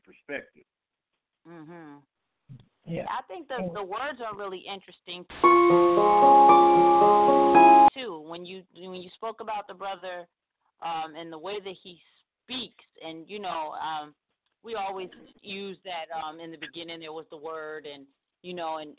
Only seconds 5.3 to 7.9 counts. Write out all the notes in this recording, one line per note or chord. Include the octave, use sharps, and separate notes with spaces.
F4 C#6
F3
G#3
C#4
F4 D6
F3
G#3
C#4
E4 G#5